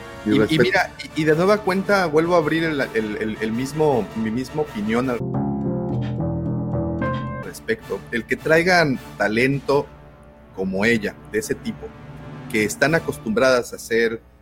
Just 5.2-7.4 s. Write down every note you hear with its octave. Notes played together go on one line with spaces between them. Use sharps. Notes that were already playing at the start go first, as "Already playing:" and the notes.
Already playing: C#2 C3 F3
C#2
C3 F3
E1
E2 E3
E1
E2 E3
F1 C5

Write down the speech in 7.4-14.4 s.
respecto. El que traigan talento como ella, de ese tipo, que están acostumbradas a hacer